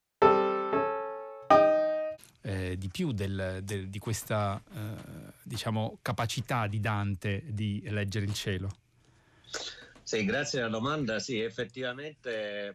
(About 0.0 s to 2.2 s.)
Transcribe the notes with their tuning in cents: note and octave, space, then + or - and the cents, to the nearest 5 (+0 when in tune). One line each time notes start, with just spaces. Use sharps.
G3 +0 C4 +0 A4 +0
C#4 -20 A4 -10
D#4 +0 G5 +0 D#6 -40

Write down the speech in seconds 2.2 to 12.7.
Eh, di più del, del, di questa eh, diciamo, capacità di Dante di leggere il cielo? Sì, grazie alla domanda. Sì, effettivamente